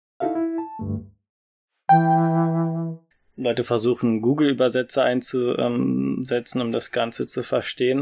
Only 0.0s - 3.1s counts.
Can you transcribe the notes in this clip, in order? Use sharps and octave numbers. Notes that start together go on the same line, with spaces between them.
D#4 E4 F#4 A4 E5 F5
E4
A5
D2 G2 A3
E3 G5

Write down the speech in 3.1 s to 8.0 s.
Leute versuchen, Google-Übersetzer einzusetzen, um das Ganze zu verstehen.